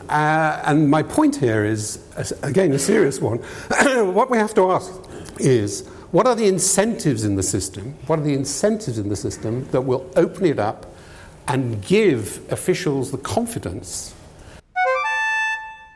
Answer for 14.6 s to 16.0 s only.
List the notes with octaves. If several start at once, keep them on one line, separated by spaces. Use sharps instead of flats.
F#5
C5
D6
A5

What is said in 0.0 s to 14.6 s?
Uh, and my point here is, again, a serious one. what we have to ask is what are the incentives in the system? What are the incentives in the system that will open it up and give officials the confidence